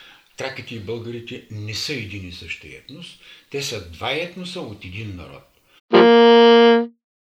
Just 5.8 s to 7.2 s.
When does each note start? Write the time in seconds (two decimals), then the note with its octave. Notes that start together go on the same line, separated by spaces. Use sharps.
5.93 F3 G3 A#3